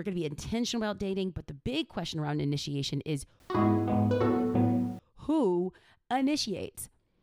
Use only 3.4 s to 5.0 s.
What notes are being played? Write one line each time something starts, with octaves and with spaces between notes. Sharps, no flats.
F#4
G#2 G#3 B3 E4 G#4
G#2 G#3 B3
B4
A2 F#3 B3 F#4 A4
A2 F#3 B3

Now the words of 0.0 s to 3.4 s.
we're going to be intentional about dating, but the big question around initiation is